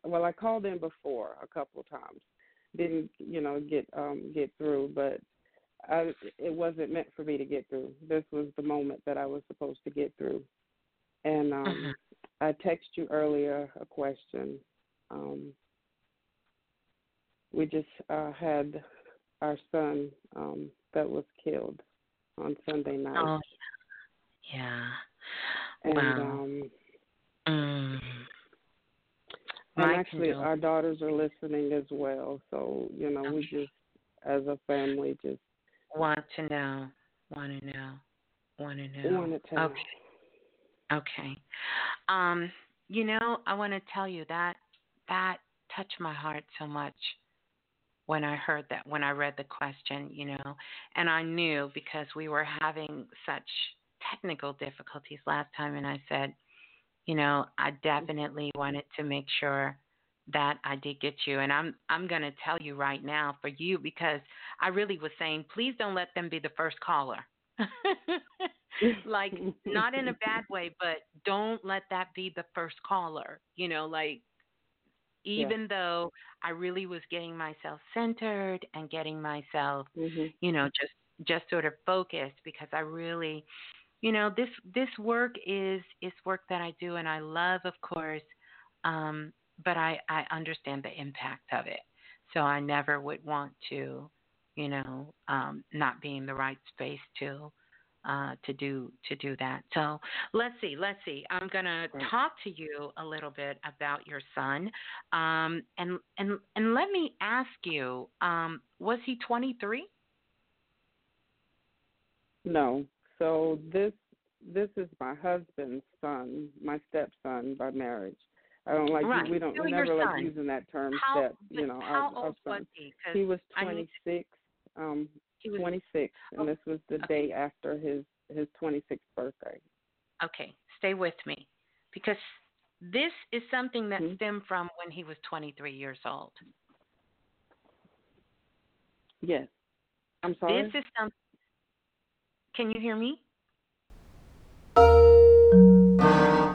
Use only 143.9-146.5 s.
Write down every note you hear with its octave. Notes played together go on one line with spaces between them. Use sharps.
D#2 A#4 F5 E6
F#3
E2 D3 D#3